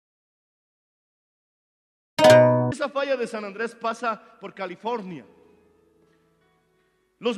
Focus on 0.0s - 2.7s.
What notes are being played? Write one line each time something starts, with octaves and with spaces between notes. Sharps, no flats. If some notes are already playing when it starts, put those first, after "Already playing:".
D#4
B3
B2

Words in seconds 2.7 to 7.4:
esa falla de San Andrés pasa por California. Los